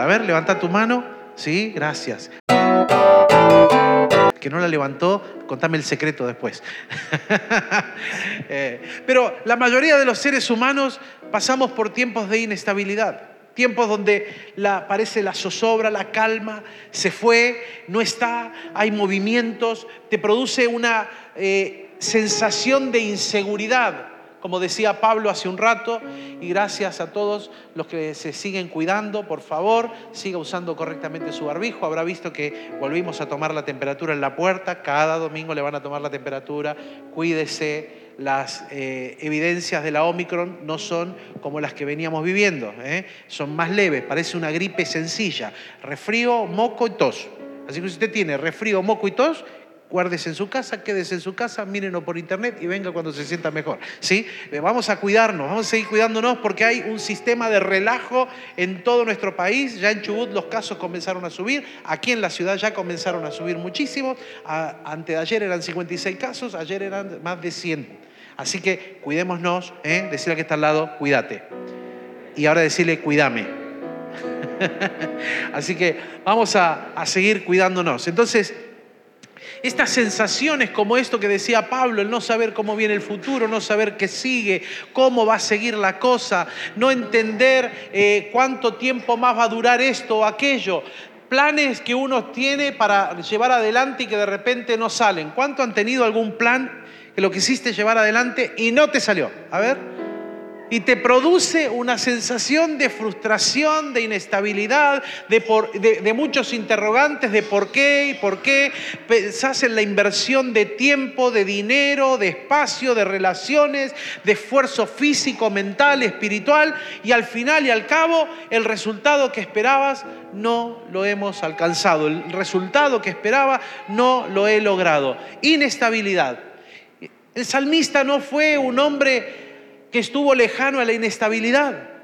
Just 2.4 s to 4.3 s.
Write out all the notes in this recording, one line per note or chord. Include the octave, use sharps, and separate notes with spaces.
F#3 B3 E4 E5
A2 G3 B3 D4
A2 E3 G3 D4 A4
B4
D3 A3 C4
A2 E3 G3 B4